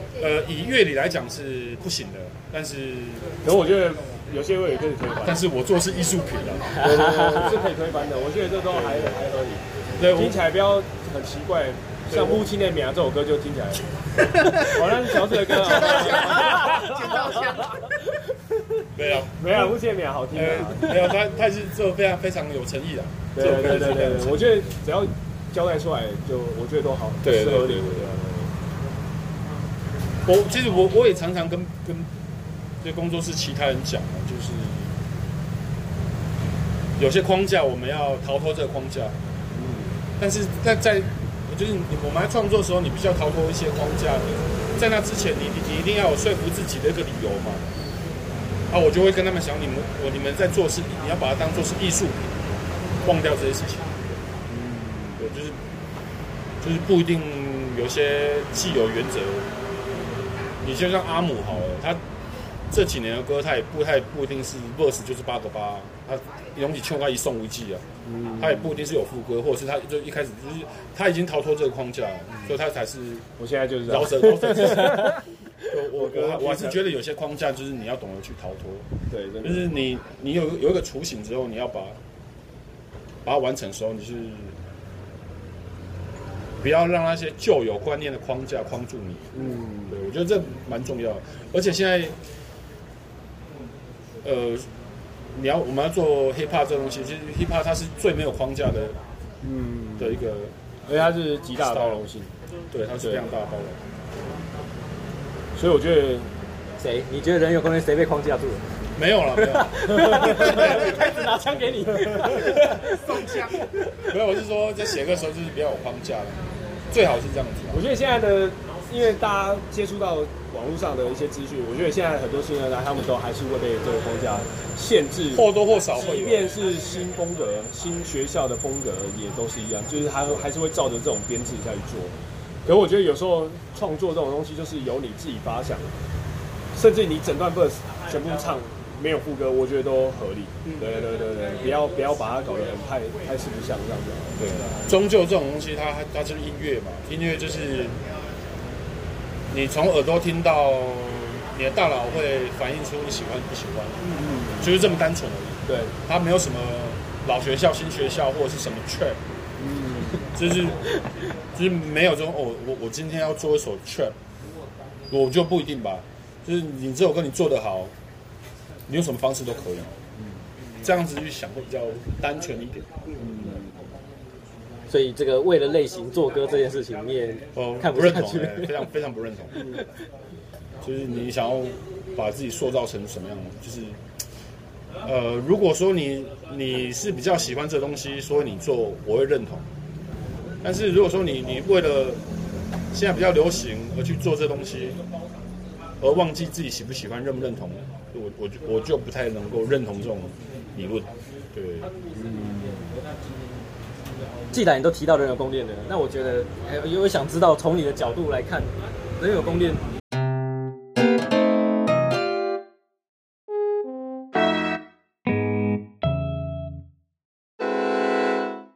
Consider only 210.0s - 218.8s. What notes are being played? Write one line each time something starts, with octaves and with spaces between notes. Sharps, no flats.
C3
A#3 B3 E4 F4 G4 B4
G#2 E3
A3 C4 D#4 E4
F#2 C3 E3 D#5
F4 G4 D5
G#4
C4
F2 A3 D#4 F#4 E5
G#2 G#3 B3
E2 C#3 E5
G#3 C4 E4 F#4 A4 B4